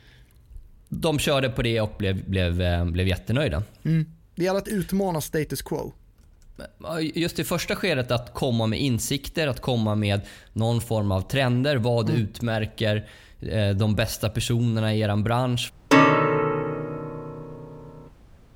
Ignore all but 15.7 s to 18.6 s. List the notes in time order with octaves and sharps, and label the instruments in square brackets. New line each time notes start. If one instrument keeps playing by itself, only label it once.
[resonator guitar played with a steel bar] B2 D3 D#3 C#4 A4